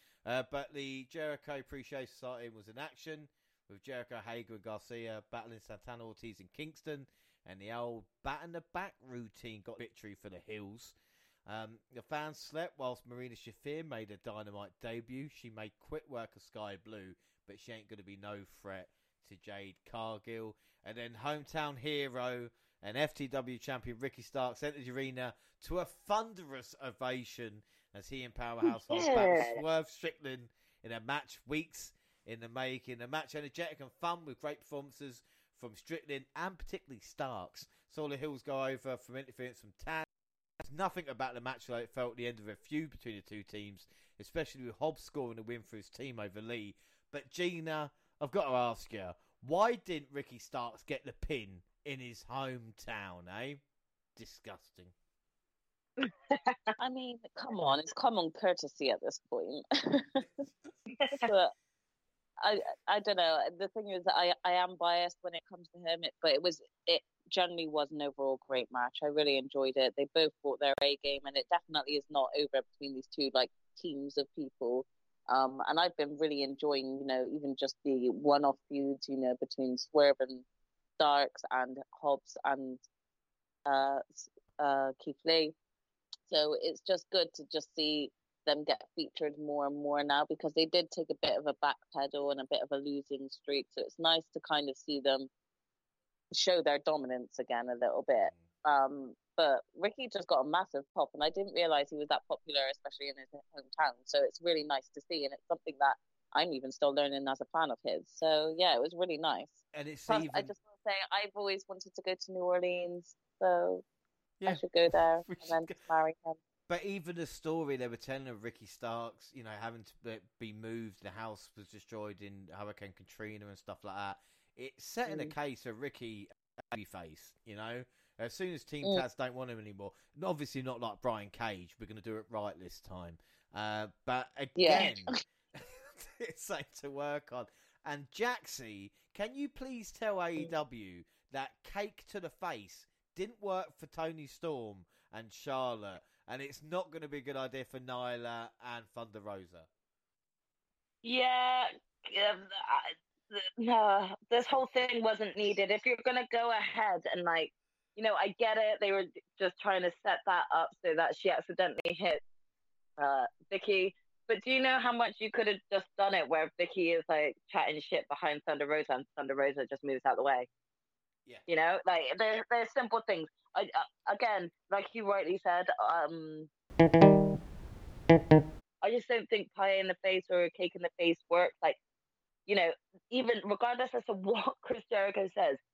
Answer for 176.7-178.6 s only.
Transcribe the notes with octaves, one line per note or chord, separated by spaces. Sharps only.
E3
E3
D#3 G3
E3
D#3